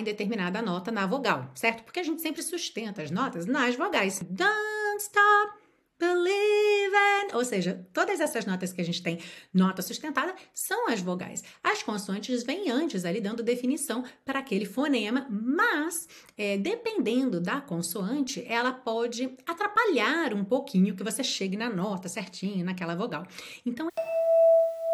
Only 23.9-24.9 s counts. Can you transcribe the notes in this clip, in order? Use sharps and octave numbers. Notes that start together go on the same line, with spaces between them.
E5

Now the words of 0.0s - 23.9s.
em determinada nota na vogal, certo? Porque a gente sempre sustenta as notas nas vogais. Don't stop believe in. Ou seja, todas essas notas que a gente tem, nota sustentada, são as vogais. As consoantes vêm antes, ali dando definição para aquele fonema, mas é, dependendo da consoante, ela pode atrapalhar um pouquinho que você chegue na nota certinho, naquela vogal. Então,